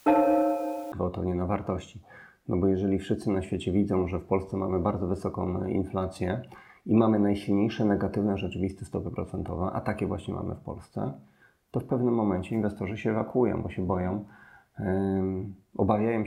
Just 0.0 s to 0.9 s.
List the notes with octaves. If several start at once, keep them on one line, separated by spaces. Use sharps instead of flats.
D#4 A#4 C5 C#5 F5 A5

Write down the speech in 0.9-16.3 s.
gwałtownie na wartości. No bo jeżeli wszyscy na świecie widzą, że w Polsce mamy bardzo wysoką inflację i mamy najsilniejsze negatywne rzeczywiste stopy procentowe, a takie właśnie mamy w Polsce, to w pewnym momencie inwestorzy się ewakuują, bo się boją, obawiają